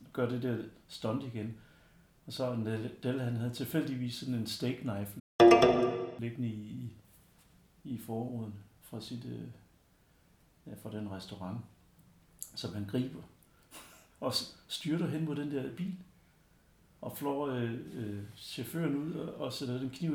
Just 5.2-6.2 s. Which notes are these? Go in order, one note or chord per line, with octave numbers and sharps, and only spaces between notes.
A#2
A#3
B2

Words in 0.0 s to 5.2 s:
gør det der stunt igen. Og så Del, han havde tilfældigvis sådan en steak knife